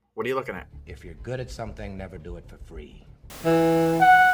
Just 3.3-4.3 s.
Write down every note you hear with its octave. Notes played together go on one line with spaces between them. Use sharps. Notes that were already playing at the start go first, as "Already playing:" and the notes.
E3
F#5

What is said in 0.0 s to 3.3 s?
What are you looking at? If you're good at something, never do it for free.